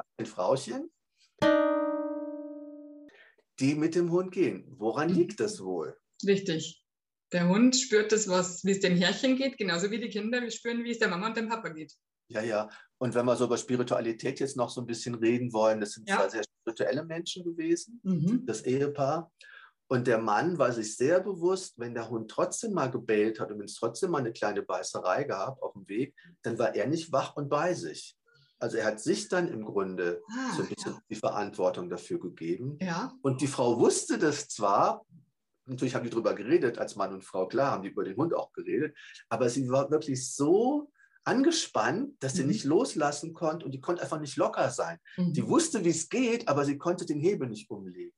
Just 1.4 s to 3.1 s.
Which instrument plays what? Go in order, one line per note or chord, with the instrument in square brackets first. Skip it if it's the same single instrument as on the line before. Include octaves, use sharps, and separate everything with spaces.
[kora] D4 D#4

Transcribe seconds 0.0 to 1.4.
ein Frauchen,